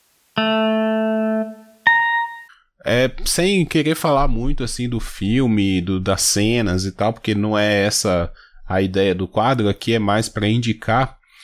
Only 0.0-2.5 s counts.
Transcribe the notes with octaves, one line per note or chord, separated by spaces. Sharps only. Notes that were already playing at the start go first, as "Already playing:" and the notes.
A3
A#5